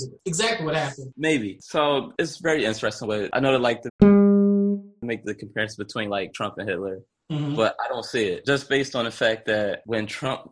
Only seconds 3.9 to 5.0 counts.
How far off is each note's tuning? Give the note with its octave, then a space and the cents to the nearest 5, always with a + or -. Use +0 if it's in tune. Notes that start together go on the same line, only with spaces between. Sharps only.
G3 +45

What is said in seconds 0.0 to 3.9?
ago. Exactly what happened. Maybe. So it's very interesting. Way I know they like to